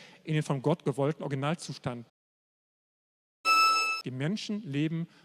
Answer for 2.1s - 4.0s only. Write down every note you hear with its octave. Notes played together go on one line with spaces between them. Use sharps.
E6